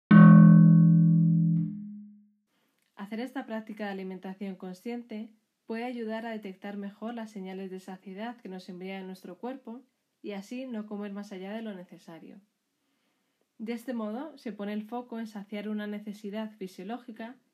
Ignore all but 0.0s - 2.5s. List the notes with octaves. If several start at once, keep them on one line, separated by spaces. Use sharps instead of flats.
E3 G#3 D4